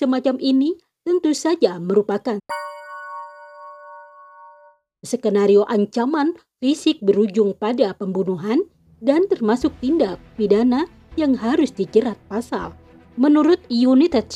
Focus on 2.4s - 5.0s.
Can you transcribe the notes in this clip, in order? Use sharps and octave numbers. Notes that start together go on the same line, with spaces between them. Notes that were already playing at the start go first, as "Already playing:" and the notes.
D5 A#5 C#6 F#6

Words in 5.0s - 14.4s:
skenario ancaman fisik berujung pada pembunuhan dan termasuk tindak pidana yang harus dijerat pasal. Menurut United